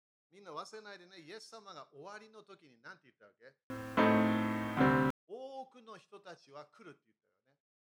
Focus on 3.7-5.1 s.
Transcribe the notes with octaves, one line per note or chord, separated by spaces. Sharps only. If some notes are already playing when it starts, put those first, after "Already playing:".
Already playing: A2 C4
A2 A3 C4 D#4
D2 C3 G3 C4